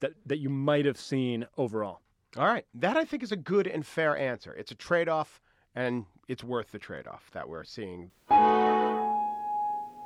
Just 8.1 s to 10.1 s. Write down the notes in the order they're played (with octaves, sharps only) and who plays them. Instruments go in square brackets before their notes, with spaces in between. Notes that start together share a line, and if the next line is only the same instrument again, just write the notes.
[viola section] A3 D#4 F#4 B4 [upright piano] G#5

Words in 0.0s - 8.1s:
that, that you might have seen overall. All right. That I think is a good and fair answer. It's a trade off, and it's worth the trade off that we're seeing